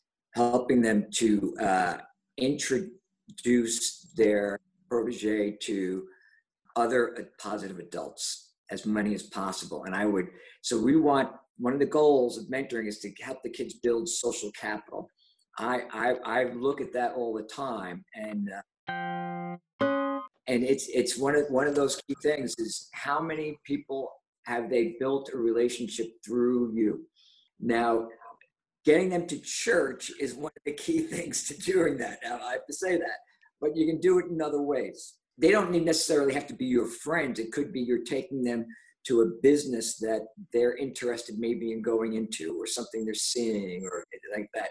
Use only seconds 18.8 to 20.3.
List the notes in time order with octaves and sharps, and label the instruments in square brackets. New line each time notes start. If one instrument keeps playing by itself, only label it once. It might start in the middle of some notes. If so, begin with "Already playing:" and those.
[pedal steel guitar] F3 G5 G6
[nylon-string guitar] C#4 [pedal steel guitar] C6 D#6 F#6